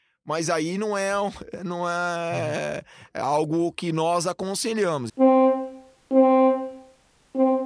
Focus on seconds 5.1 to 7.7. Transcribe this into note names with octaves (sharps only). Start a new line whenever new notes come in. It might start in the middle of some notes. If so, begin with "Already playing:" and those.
C4
C4
C4